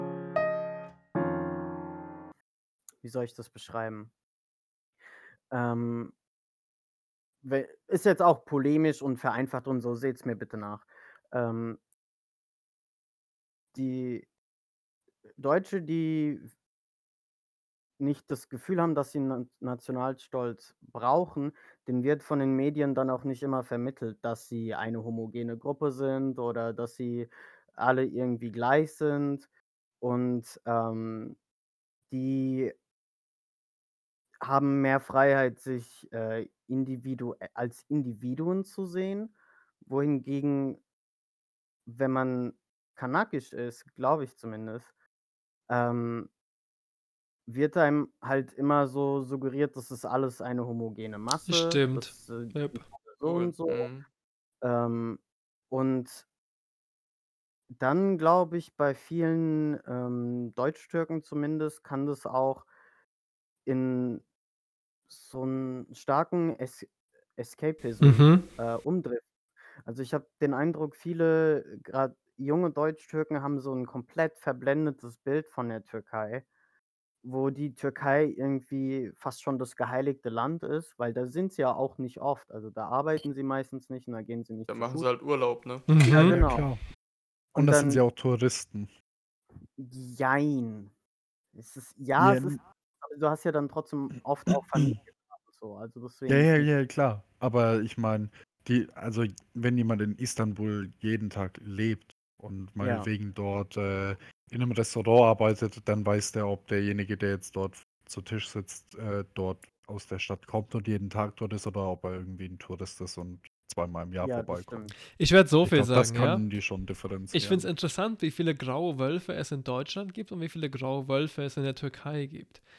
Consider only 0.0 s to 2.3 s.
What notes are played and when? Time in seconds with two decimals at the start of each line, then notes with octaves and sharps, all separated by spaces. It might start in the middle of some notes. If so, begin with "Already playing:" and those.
Already playing: C#3 F3 C#4
0.36 D#5
1.15 F2 D#3 C#4 F4